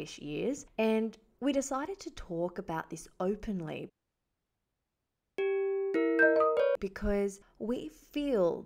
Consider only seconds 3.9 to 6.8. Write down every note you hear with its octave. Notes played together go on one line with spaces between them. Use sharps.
G4
E4 A#4
A#4 D#5 G6
D#5 D#6
B4 C#5 D5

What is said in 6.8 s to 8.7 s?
because we feel